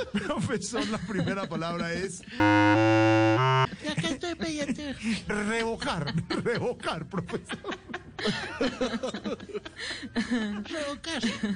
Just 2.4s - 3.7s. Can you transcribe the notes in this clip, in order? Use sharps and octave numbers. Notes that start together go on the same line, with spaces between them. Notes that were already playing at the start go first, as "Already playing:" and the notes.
Already playing: G#2
A2
C3